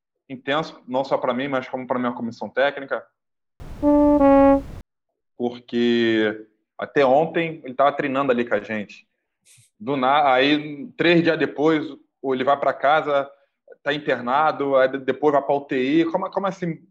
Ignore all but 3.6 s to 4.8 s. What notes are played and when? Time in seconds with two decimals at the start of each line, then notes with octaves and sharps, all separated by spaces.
3.83 D4
4.20 C#4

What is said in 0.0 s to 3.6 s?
intenso, não só para mim, mas como para minha comissão técnica,